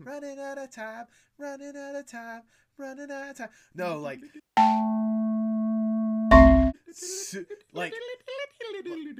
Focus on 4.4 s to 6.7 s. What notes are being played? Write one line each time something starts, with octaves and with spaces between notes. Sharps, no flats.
A3 G5 A5
G1 C2 C4 E5 C6 C#6 C7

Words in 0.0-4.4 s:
running out of time, running out of time, running out of time. No, like